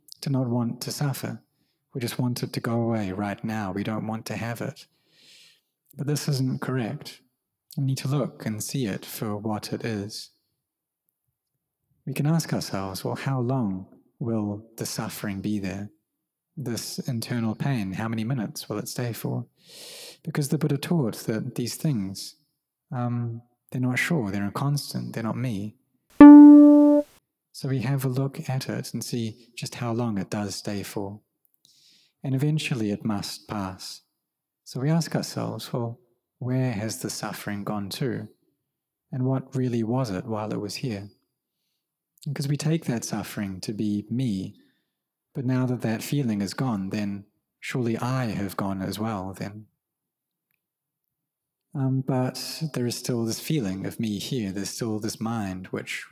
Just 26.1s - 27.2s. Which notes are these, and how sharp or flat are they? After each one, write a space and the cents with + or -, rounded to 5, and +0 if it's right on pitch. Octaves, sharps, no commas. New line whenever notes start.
D4 -5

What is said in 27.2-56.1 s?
So we have a look at it and see just how long it does stay for. And eventually it must pass. So we ask ourselves, well, where has the suffering gone to? And what really was it while it was here? Because we take that suffering to be me, but now that that feeling is gone, then surely I have gone as well then. Um, but there is still this feeling of me here, there's still this mind which